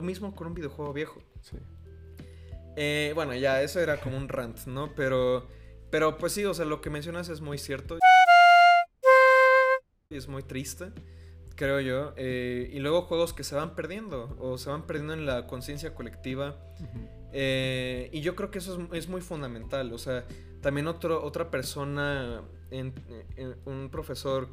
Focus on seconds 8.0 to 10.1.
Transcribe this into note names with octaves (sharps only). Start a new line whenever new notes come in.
F#5
F5
C5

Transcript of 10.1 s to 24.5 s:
y es muy triste creo yo. Eh, y luego juegos que se van perdiendo o se van perdiendo en la conciencia colectiva. Eh, y yo creo que eso es, muy fundamental. O sea, también otro, otra persona, un profesor